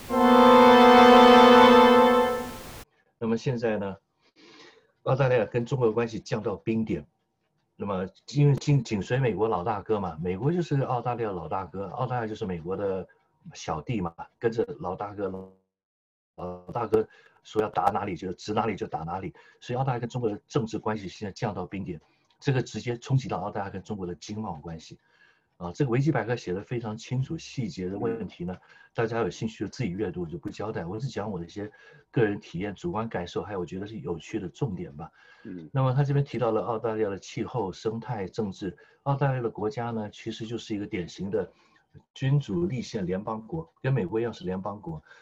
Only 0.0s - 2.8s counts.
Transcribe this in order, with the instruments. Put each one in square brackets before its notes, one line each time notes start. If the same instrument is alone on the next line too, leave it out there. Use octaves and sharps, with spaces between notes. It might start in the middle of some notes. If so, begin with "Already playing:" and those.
[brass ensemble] A#3 B3 F#4 A4 C5